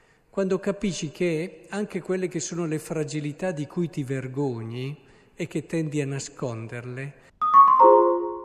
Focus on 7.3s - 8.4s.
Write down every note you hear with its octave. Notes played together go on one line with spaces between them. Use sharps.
D#6
C#6
C6
F4 G#4 C5 A#5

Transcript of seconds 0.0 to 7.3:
Quando capisci che anche quelle che sono le fragilità di cui ti vergogni e che tendi a nasconderle